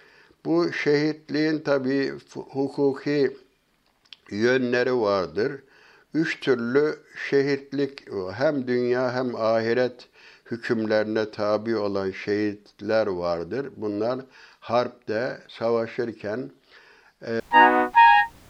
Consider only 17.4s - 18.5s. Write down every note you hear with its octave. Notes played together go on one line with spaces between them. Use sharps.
B3 D#4 F#4 G#5 A#5
G#5 A#5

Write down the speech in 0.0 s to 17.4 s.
Bu şehitliğin tabi hukuki yönleri vardır. Üç türlü şehitlik hem dünya hem ahiret hükümlerine tabi olan şehitler vardır. Bunlar harpte savaşırken